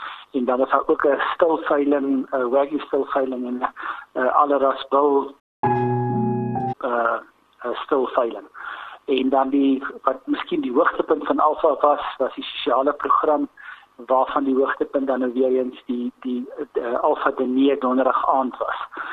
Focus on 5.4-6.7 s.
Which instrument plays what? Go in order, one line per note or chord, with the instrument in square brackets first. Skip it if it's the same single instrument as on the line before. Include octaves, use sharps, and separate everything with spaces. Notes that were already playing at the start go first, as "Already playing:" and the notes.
[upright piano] B2 G#5
F#3 A3
B2 G5